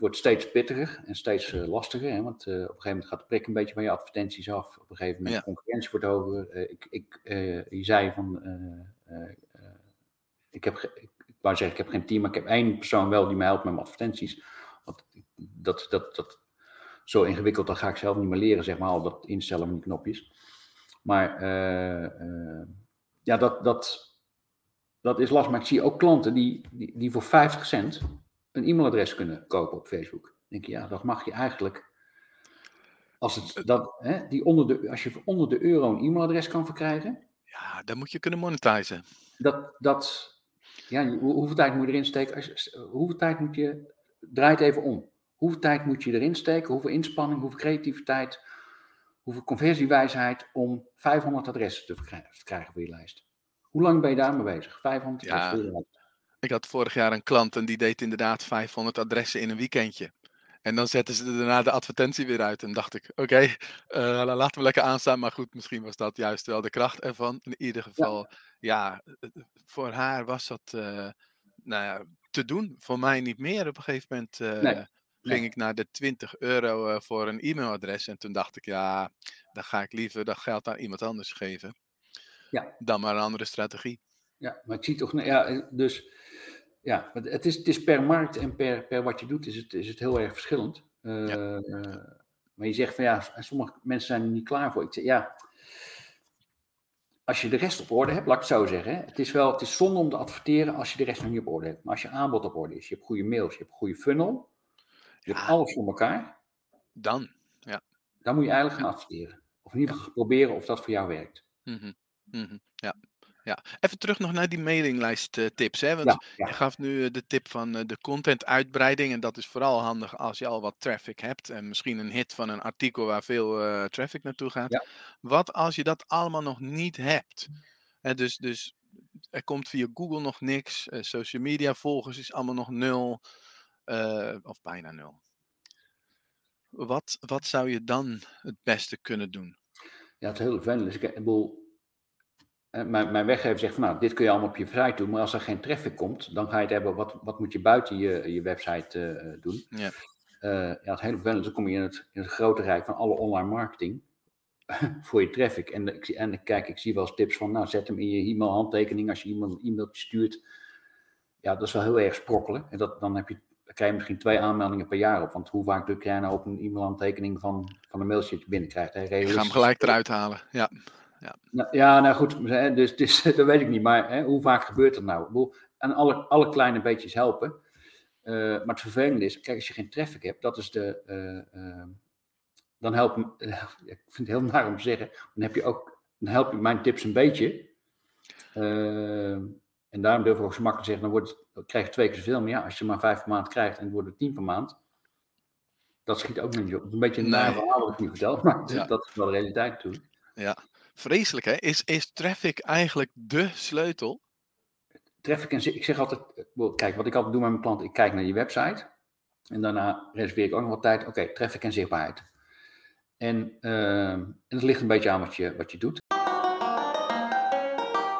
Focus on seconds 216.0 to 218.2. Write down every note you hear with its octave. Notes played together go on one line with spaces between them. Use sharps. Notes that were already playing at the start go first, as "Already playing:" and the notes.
G4
F#4
F#4
A#3
D4
D#5
A#3
G5
C#4
A#4
G4